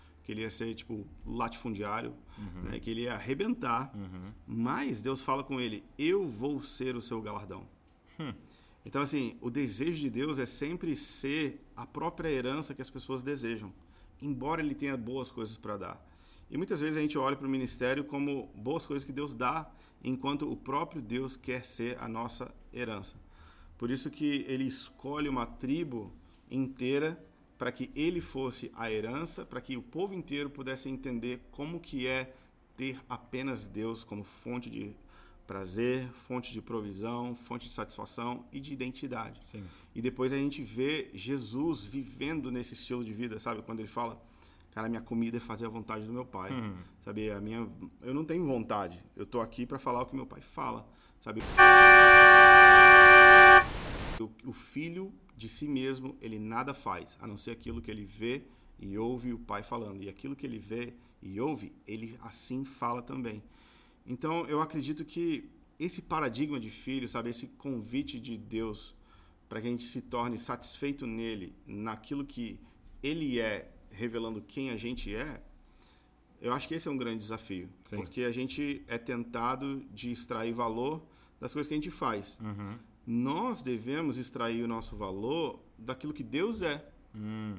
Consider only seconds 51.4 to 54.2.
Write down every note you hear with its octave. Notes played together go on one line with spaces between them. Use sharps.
F#4 D5 G5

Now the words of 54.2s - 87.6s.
O, o, filho de si mesmo ele nada faz, a não ser aquilo que ele vê e ouve o pai falando. E aquilo que ele vê e ouve, ele assim fala também. Então eu acredito que esse paradigma de filho, sabe? Esse convite de Deus para que a gente se torne satisfeito nele, naquilo que ele é, revelando quem a gente é, eu acho que esse é um grande desafio, Sim. porque a gente é tentado de extrair valor das coisas que a gente faz. Uhum. Nós devemos extrair o nosso valor daquilo que Deus é, hum.